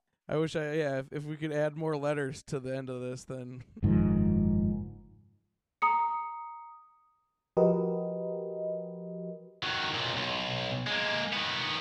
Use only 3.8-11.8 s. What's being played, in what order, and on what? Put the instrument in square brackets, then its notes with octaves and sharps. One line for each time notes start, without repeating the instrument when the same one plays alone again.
[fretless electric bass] F#1 G#2 D#3 F3
[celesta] A#5 D#6 C#7
[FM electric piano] F3 F#4 G4 A#4 B4 D#5
[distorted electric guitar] D#3 F#3
B1 A#2
B1
G#3 A#3
D#3 B3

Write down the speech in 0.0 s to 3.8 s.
I wish I. Yeah. If, if we could add more letters to the end of this, then